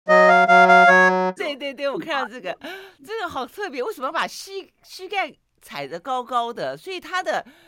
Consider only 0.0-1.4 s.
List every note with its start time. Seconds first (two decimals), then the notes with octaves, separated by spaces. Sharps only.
0.09 F#3 D#5
0.28 F5
0.48 F#3 F5
0.68 F5
0.87 F#3 C#5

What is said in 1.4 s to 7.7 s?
对对对，我看到这个，这个好特别。为什么把膝膝盖踩得高高的？所以他的